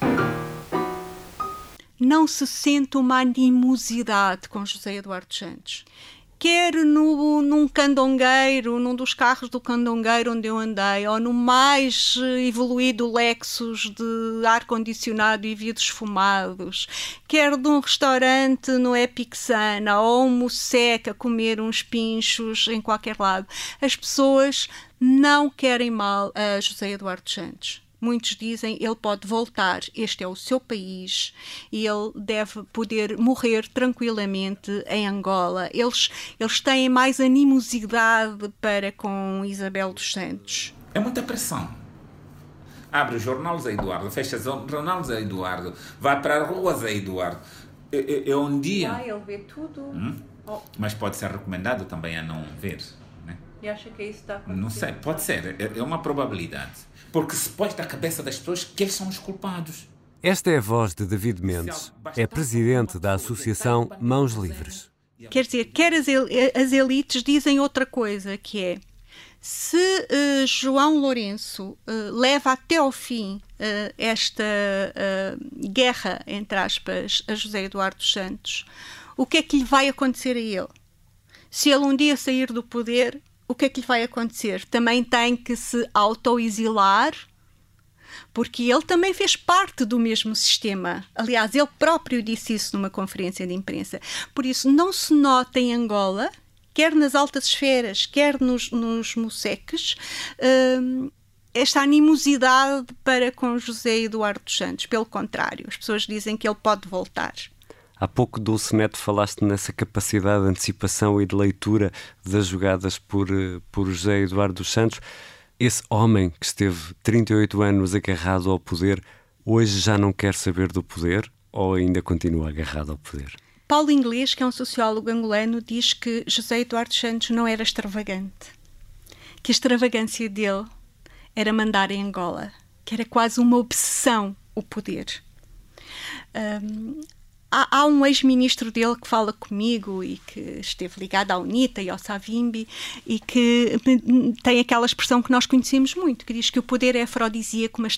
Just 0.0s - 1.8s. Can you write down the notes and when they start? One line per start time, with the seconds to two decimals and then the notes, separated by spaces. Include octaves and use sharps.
0.02 F2 G#2 C3 E3 A#3 D4
0.17 D#2 A#2 D6 F6
0.72 F3 D#4 F#4 B5 D6
1.40 D#6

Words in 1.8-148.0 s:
não se sente uma animosidade com José Eduardo Santos quer no, num candongueiro, num dos carros do candongueiro onde eu andei, ou no mais evoluído Lexus de ar-condicionado e vidros fumados, quer de um restaurante no Epic Sana, ou um Museca comer uns pinchos em qualquer lado. As pessoas não querem mal a José Eduardo Santos muitos dizem ele pode voltar, este é o seu país e ele deve poder morrer tranquilamente em Angola. Eles, eles têm mais animosidade para com Isabel dos Santos. É muita pressão. Abre o jornal Zé Eduardo, fecha o jornal Zé Eduardo, vai para a rua Zé Eduardo. É, é um dia. Vai, ele vê tudo. Hum? Oh. Mas pode ser recomendado também a não ver. Né? E acha que isso está acontecendo? Não sei, pode ser, é, é uma probabilidade porque se pôs na cabeça das pessoas que eles são os culpados. Esta é a voz de David Mendes, é presidente da Associação Mãos Livres. Quer dizer, quer as, as elites dizem outra coisa, que é se uh, João Lourenço uh, leva até ao fim uh, esta guerra, entre aspas, a José Eduardo Santos, o que é que lhe vai acontecer a ele? Se ele um dia sair do poder, o que é que lhe vai acontecer? Também tem que se autoexilar, porque ele também fez parte do mesmo sistema. Aliás, ele próprio disse isso numa conferência de imprensa. Por isso, não se nota em Angola, quer nas altas esferas, quer nos, nos hum, esta animosidade para com José Eduardo Santos. Pelo contrário, as pessoas dizem que ele pode voltar. Há pouco, Dulce Neto, falaste nessa capacidade de antecipação e de leitura das jogadas por, eh, por José Eduardo dos Santos. Esse homem que esteve 38 anos agarrado ao poder, hoje já não quer saber do poder ou ainda continua agarrado ao poder? Paulo Inglês, que é um sociólogo angolano, diz que José Eduardo Santos não era extravagante. Que a extravagância dele era mandar em Angola, que era quase uma obsessão o poder. Um, Há, há um ex-ministro dele que fala comigo e que esteve ligado à UNITA e ao Savimbi e que tem aquela expressão que nós conhecemos muito, que diz que o poder é afrodisíaco, mas